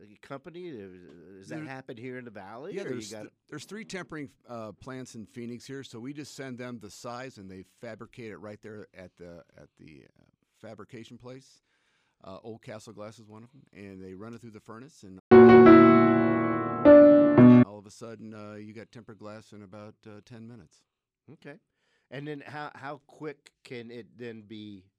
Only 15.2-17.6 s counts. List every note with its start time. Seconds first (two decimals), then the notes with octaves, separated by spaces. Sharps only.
15.31 A#2 F#4
15.49 F#4
15.66 E4
16.85 D4
17.38 B2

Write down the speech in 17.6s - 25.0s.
all of a sudden uh, you got tempered glass in about uh, ten minutes. Okay. And then how how quick can it then be?